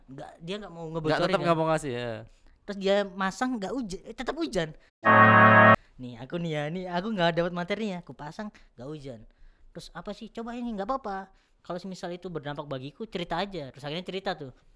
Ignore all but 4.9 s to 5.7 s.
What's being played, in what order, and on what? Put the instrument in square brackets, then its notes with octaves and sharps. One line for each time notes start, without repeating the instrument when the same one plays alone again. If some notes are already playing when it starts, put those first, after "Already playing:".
[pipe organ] A2 F#3 A3 C4 C#5 D#5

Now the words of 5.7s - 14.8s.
Nih aku nih ya nih aku nggak dapat materinya. Aku pasang nggak hujan. Terus apa sih? Coba ini nggak apa-apa. Kalau misal itu berdampak bagiku cerita aja. Terus akhirnya cerita tuh.